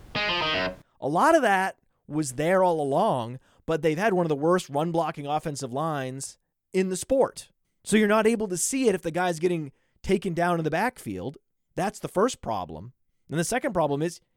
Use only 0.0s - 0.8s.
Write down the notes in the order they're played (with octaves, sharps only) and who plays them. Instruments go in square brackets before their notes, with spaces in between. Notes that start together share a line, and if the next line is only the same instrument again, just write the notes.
[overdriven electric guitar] G#3
F3
D#3
F#2